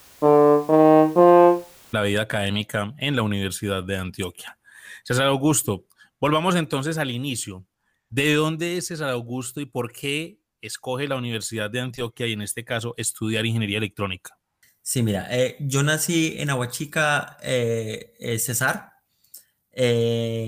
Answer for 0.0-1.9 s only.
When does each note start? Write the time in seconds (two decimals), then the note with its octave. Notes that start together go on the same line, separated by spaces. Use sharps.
0.22 D3
0.69 D#3
1.16 F3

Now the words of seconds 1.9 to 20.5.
la vida académica en la Universidad de Antioquia. César Augusto, volvamos entonces al inicio. ¿De dónde es César Augusto y por qué escoge la Universidad de Antioquia y en este caso estudiar ingeniería electrónica? Sí, mira, eh, yo nací en Aguachica, eh, eh, César.